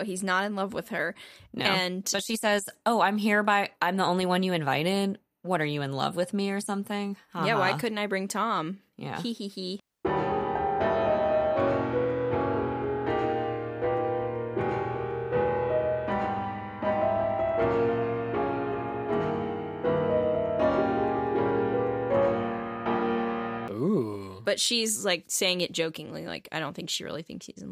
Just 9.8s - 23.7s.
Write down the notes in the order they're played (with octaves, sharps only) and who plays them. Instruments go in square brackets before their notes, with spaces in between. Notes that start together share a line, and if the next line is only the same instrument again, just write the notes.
[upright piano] E1 D#2 D#3 G3 B3 [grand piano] G4
[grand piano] G#4
G5
[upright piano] E1 D#2 D#3 G3 B3 [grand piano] E5
[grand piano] D#5
D#5
[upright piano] E2 B2 A#3 C#4 E4 [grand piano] C#5
[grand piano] B4
[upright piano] E2 B2 A#3 C#4 E4 [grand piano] A#4
[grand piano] G#4
G#4
[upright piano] A#2 A#3 D#4 G4
[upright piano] A#2 A#3 D#4 G4 [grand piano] B4
[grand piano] A#4
[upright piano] E2 B2 G#3 [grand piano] G4
[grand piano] A#4
[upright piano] E2 B2 G#3 [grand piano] B4
[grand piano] D#5
[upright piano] G#2 G3 B3 G4
[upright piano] G#2 G3 B3 G4 [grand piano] D#5
[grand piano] E5
G5
E5
[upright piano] B1 A#2 A#3 C#4 [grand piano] A#4
[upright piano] B1 A#2 A#3 C#4 [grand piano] G#4
[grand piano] G#4
[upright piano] G2 D#3 A#3 E4 [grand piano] G#4
[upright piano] G2 D#3 A#3 E4 [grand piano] B4
[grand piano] D#5
E5
[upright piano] A#2 G3 A#3 C#4 [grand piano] D#5
[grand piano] G4
G#4
G#4
[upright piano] A#2 G3 A#3 C#4 [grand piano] G4
[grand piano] B4
[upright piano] A#1 A#2 G3 A#3 [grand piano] C#5
[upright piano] A#1 A#2 G3 A#3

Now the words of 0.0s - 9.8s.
He's not in love with her. No. And But she says, "Oh, I'm here by I'm the only one you invited. What are you in love with me or something?" yeah, why couldn't I bring Tom? Yeah. Hee hee hee.